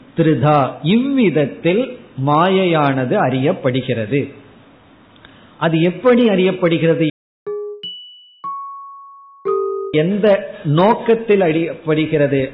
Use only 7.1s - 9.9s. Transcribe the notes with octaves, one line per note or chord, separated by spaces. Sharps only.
G#4
F#7
C#6
G4 A4 D#6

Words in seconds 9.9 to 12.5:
எந்த நோக்கத்தில் அறியப்படுகிறது?